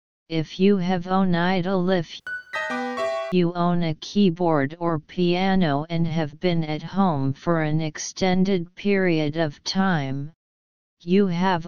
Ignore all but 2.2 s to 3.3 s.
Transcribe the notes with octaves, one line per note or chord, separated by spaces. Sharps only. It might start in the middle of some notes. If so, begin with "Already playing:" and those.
F#6
D#5 A5 D#6 G6 A#6 B6
B3 G5 D6
G4 E5 C#6